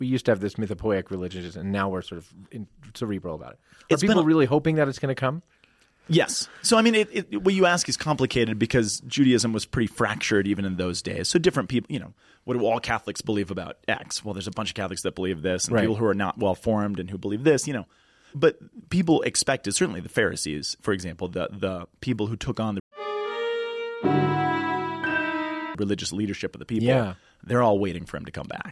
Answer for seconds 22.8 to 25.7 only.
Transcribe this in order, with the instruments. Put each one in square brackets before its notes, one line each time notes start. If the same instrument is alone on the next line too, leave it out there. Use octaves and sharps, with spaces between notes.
[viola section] G#4 D5
A#4
[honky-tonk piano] G#2 D3 F#4 [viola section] E4
[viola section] D#4 E4 [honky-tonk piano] G6 E7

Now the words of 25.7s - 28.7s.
religious leadership of the people, Yeah. They're all waiting for him to come back.